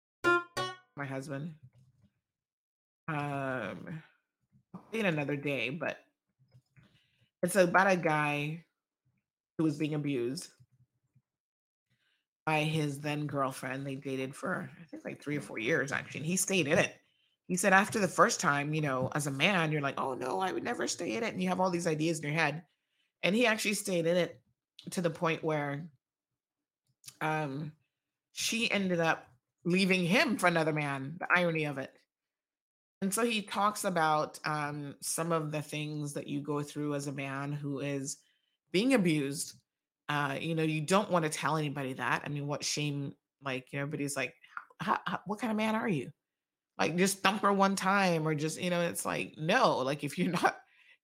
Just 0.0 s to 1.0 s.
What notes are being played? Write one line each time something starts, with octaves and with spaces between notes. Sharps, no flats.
F4
F#4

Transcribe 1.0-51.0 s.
my husband. Um, in another day, but it's about a guy who was being abused by his then girlfriend. They dated for I think like three or four years actually, and he stayed in it. He said after the first time, you know, as a man, you're like, oh no, I would never stay in it, and you have all these ideas in your head. And he actually stayed in it to the point where um she ended up leaving him for another man, the irony of it. And so he talks about um, some of the things that you go through as a man who is being abused. Uh, you know, you don't want to tell anybody that. I mean, what shame, like, you know, everybody's like, how, how, what kind of man are you? Like, just thump her one time, or just, you know, it's like, no, like, if you're not,